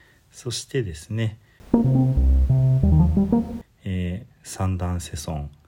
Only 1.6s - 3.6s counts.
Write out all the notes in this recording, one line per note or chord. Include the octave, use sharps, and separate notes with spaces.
A#3
C3
C4
C2
C3
D#2 G3
D#3
F3
G3
A#3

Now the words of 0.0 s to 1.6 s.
そしてですね、